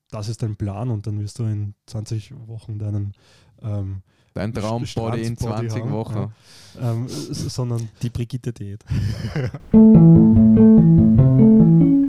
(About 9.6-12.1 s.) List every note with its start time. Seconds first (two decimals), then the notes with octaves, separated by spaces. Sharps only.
9.74 A3
9.94 E3
10.15 A2
10.36 A2
10.57 A3
10.77 E3
10.98 A2
11.18 C3
11.39 A3
11.60 E3
11.81 C#4